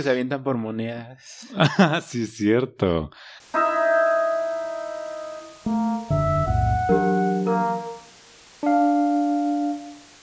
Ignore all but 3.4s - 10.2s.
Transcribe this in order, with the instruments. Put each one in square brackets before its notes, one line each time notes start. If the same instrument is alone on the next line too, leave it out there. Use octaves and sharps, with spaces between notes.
[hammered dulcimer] D#4 E4 D#5 E5
[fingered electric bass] A3 [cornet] A#3
[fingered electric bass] E1 F#2 D3 [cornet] E5
[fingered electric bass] B1 F2 A2 [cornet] F#5
[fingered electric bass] E3 F#3 D4 [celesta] G4 A#4
[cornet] A#3 [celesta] A#4
[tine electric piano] D4 F5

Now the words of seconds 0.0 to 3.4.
se avientan por monedas. Ah, sí, es cierto.